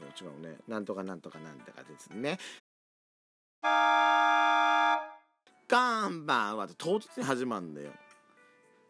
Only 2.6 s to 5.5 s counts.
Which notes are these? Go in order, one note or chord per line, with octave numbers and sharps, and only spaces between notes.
D#4 F5 G#5 D6